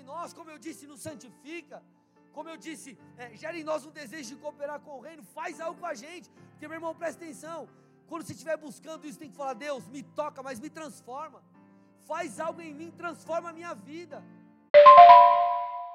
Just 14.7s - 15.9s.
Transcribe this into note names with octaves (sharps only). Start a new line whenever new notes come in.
D5
C6
F5
B5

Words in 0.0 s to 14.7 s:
nós, como eu disse, nos santifica. Como eu disse, é, gera em nós um desejo de cooperar com o reino, faz algo com a gente, porque meu irmão, presta atenção, quando você estiver buscando isso, tem que falar: Deus, me toca, mas me transforma. Faz algo em mim, transforma a minha vida.